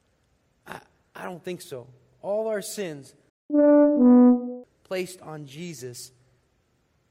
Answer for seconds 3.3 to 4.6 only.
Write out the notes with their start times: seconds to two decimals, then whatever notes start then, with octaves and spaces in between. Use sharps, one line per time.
3.52 D4
3.98 B3